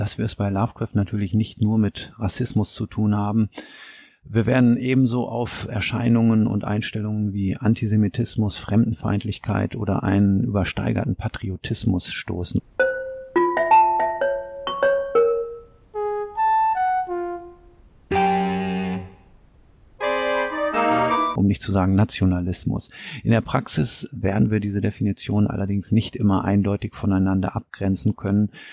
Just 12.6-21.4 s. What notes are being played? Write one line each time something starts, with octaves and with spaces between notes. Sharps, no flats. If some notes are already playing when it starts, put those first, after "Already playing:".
C5
F4
E5
A5
E5
C#5
C#6
C#5
A#4
G#4
A5
F#5
F4
F#2 G4 G5
C4 G#4 C5 D5 B5
D#4 D5
G#3 A#3 D#4 E6
D#2 B2 G3
E4 B4 D6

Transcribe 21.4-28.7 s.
um nicht zu sagen Nationalismus. In der Praxis werden wir diese Definition allerdings nicht immer eindeutig voneinander abgrenzen können,